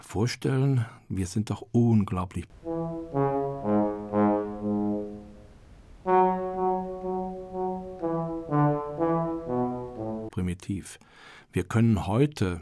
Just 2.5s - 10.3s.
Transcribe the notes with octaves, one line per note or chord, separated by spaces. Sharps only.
E3
C#3
G#2
G#2
G#2
F#3
F#3
F#3
F#3
E3
D3
E3
B2
A2